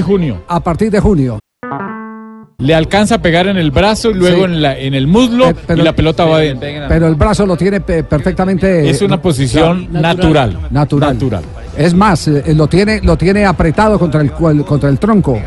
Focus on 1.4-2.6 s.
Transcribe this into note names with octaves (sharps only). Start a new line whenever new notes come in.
B3
C#3
G3
A3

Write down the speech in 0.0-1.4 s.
junio. a partir de junio.